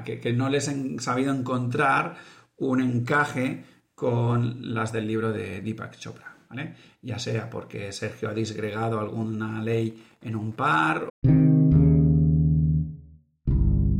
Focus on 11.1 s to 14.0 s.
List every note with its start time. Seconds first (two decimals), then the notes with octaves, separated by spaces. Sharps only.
11.24 C3 D#3
11.71 D#2 C#3
13.47 G1 C2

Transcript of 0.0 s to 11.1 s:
que, no les han sabido encontrar un encaje con las del libro de Deepak Chopra. Ya sea porque Sergio ha disgregado alguna ley en un par